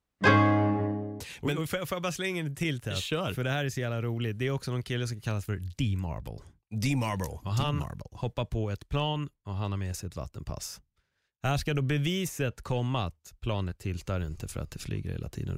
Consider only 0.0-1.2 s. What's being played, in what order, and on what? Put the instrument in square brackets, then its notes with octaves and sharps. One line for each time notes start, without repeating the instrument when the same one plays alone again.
[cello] G#2 [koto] C#4 G#4 C5